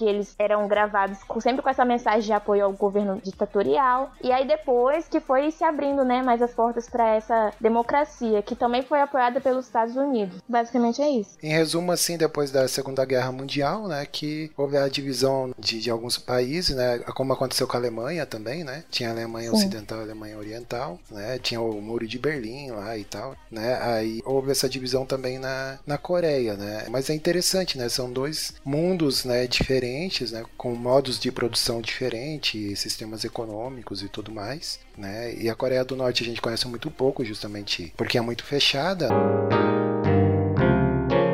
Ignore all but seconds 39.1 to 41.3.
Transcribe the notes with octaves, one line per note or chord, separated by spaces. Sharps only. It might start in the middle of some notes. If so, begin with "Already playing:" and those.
Already playing: G#2 G3 A#3 C#4 G#4
A#2 G#3 D#4 G4 A#4
G1 G2 D#3 A#3
C#2 C3 F3
C#3 F3 A#3 C#4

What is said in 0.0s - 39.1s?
eles eram gravados com, sempre com essa mensagem de apoio ao governo ditatorial. E aí depois que foi se abrindo, né, mais as portas para essa democracia, que também foi apoiada pelos Estados Unidos. Basicamente é isso. Em resumo, assim, depois da Segunda Guerra Mundial, né, que houve a divisão de, de alguns países, né, como aconteceu com a Alemanha também, né, tinha a Alemanha Sim. Ocidental e a Alemanha Oriental, né, tinha o Muro de Berlim lá e tal, né, aí houve essa divisão também na, na Coreia, né, mas é interessante, né, são dois mundos, né, diferentes, né, com modos de produção diferentes, sistemas econômicos e tudo mais, né, e a Coreia do Norte a gente conhece muito pouco, justamente porque é muito fechada,